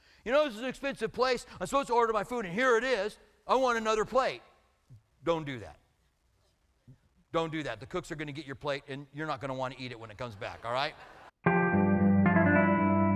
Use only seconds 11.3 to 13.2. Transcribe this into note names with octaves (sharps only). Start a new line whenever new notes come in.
F3 G4
G2
G2
F3 F4
E4
D4
G2 E4
G2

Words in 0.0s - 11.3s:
you know, this is an expensive place. I'm supposed to order my food and here it is. I want another plate. Don't do that. Don't do that. The cooks are going to get your plate and you're not going to want to eat it when it comes back, all right?